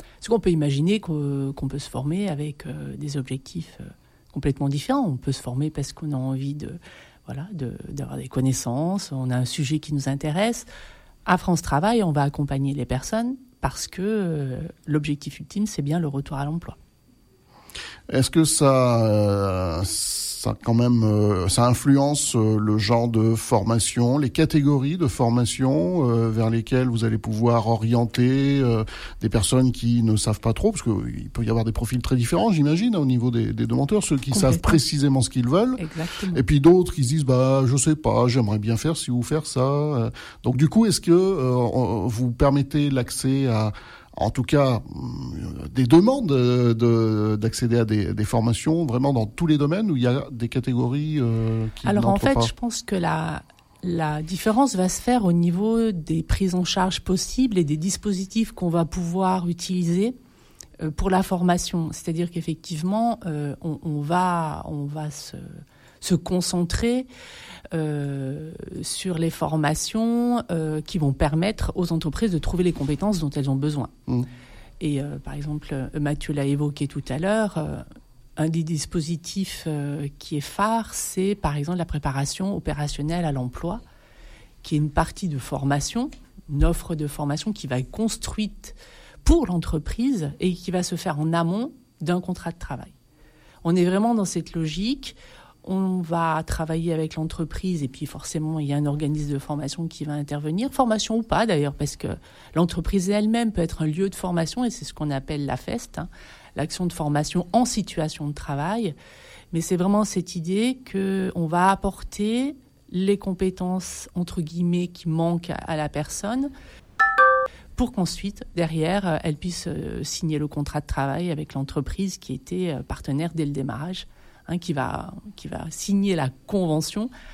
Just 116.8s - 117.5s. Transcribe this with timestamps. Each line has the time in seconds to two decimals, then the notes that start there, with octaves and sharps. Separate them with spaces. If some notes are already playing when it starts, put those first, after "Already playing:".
117.00 G5 E6 A6
117.18 C5 D6 G6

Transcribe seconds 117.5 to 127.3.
pour qu'ensuite, derrière, elle puisse euh, signer le contrat de travail avec l'entreprise qui était euh, partenaire dès le démarrage Hein, qui va qui va signer la convention